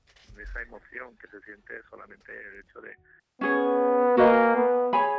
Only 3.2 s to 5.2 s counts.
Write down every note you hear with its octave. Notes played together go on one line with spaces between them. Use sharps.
B3 C#4 G#4 C#5
A#3 F#4 B4 D#5 G#5
B3
G#4 C#5 G#5 B5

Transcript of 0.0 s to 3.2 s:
de esa emoción que se siente solamente el hecho de